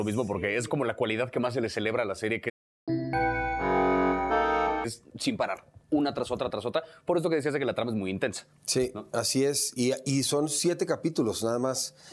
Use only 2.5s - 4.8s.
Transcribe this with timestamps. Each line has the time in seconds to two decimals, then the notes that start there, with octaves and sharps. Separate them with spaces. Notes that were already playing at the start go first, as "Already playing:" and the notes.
2.88 C3 E4
3.13 A#1 B4 G5 C#7
3.58 F#2 C#3
4.30 A#3 D#4 A4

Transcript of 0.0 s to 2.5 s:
mismo, porque es como la cualidad que más se le celebra a la serie, que